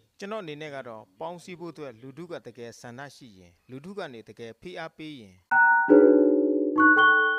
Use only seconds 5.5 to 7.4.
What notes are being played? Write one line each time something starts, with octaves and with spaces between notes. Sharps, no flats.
G5 A#5 F#6
D4 D#4 F#4 G#4 B4 C#5
D#4 C#6 F#6
A4 G5 C#6 F#6 G7